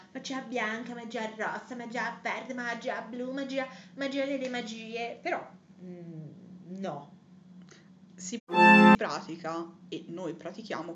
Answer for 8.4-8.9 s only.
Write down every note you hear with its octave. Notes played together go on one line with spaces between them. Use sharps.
F3 G#3 C4 A5